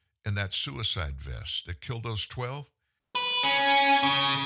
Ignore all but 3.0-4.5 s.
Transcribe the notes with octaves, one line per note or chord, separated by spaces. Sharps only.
B4
C#4
C#3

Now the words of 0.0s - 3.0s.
in that suicide vest that killed those 12